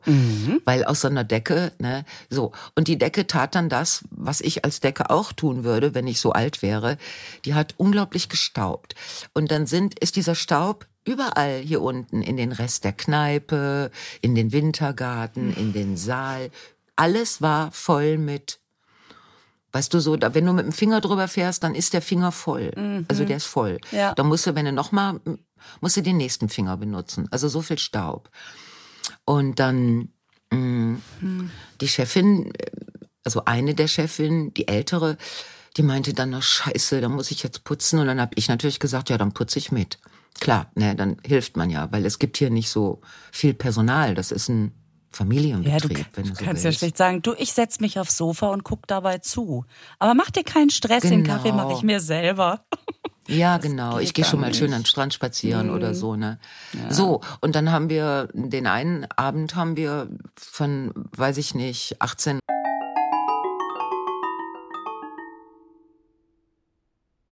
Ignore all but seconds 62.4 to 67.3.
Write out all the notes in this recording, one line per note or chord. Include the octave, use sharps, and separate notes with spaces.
C#4 D#5 F#5
C#4 E5 G#5
B4
D#4 F#5 A5
D#4 G#5 B5
A4 G#5 B5
F#4
E4 C#6
D#6
B4 A5 C#6
F#4 A5 C#6
F#4 A5 C#6
E4 B5 D#6
E4
B4
E4 D#6
A4 A5 C#6
D#4
E4